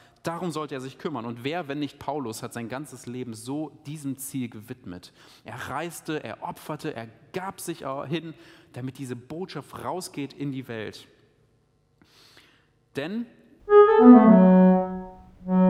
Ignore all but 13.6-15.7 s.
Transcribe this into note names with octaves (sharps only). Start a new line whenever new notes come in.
G#4
A4
B3
A3
F#3
F#3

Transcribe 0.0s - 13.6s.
darum sollte er sich kümmern. Und wer, wenn nicht Paulus, hat sein ganzes Leben so diesem Ziel gewidmet. Er reiste, er opferte, er gab sich hin, damit diese Botschaft rausgeht in die Welt. Denn